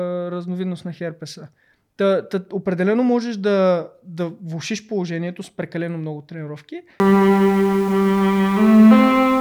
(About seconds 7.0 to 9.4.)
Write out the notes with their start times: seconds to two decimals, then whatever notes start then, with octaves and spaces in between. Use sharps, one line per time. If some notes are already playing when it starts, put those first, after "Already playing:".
Already playing: G3
7.90 G3
8.57 A3
8.91 C4